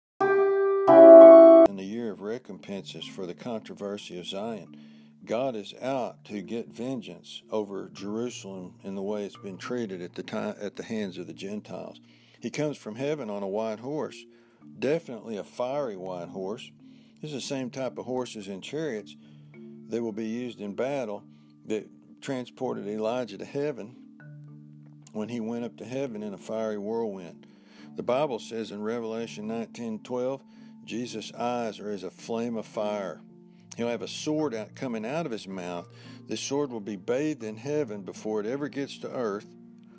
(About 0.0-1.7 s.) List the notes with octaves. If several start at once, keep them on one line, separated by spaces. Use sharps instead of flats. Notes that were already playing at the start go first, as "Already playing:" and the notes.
G4
C#4 E4 F#4 G4
C#6